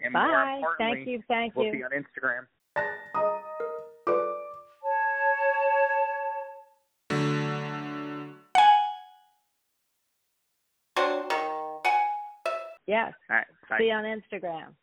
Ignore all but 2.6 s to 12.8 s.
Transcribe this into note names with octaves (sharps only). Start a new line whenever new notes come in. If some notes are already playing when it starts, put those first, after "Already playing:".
D5 A5 F#6 A6 A#6
D#5 A#5 D#6
A#4
F4 A4 B4 D5 D6
C#5 A5
D3 F#3 A3
F#5 G#5
F#3 C4 D4 C5
D#3
F#5 G#5
E5